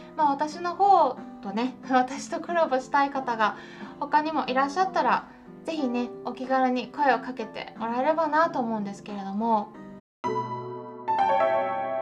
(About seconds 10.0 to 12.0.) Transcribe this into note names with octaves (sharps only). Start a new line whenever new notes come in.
B2 A3 B5
A5
G5
C#5
E5